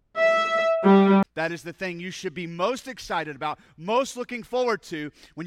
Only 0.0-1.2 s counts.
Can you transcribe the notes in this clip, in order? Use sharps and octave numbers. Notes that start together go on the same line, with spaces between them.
E5
G3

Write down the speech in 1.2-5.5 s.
That is the thing you should be most excited about, most looking forward to when